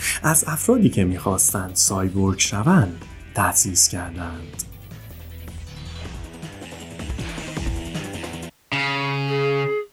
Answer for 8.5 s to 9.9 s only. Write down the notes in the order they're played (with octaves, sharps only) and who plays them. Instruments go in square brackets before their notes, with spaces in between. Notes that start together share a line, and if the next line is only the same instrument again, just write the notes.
[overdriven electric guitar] C#3
[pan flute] G#4